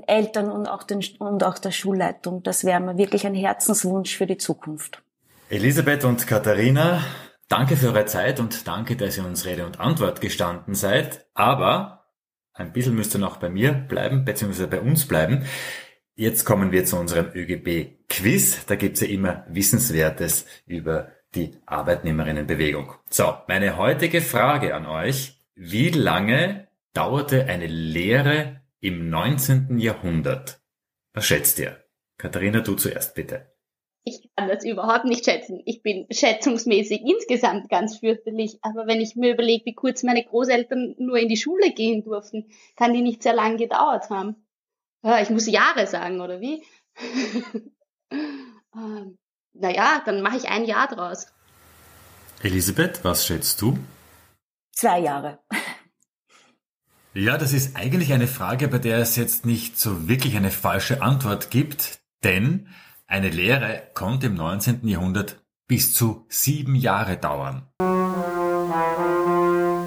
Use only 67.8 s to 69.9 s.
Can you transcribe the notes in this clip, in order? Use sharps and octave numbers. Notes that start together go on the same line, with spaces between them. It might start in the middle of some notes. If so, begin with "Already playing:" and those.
Already playing: F#3
F3
E3
F3
F3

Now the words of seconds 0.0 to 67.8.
Eltern und auch, den, und auch der Schulleitung. Das wäre mir wirklich ein Herzenswunsch für die Zukunft. Elisabeth und Katharina, danke für eure Zeit und danke, dass ihr uns Rede und Antwort gestanden seid. Aber ein bisschen müsst ihr noch bei mir bleiben, beziehungsweise bei uns bleiben. Jetzt kommen wir zu unserem ÖGB-Quiz. Da gibt's ja immer Wissenswertes über die Arbeitnehmerinnenbewegung. So, meine heutige Frage an euch. Wie lange dauerte eine Lehre im 19. Jahrhundert? Was schätzt ihr? Katharina, du zuerst bitte. Ich kann das überhaupt nicht schätzen. Ich bin schätzungsmäßig insgesamt ganz fürchterlich. Aber wenn ich mir überlege, wie kurz meine Großeltern nur in die Schule gehen durften, kann die nicht sehr lang gedauert haben. Ich muss Jahre sagen, oder wie? ähm, naja, dann mache ich ein Jahr draus. Elisabeth, was schätzt du? Zwei Jahre. Ja, das ist eigentlich eine Frage, bei der es jetzt nicht so wirklich eine falsche Antwort gibt, denn eine Lehre konnte im 19. Jahrhundert bis zu sieben Jahre dauern.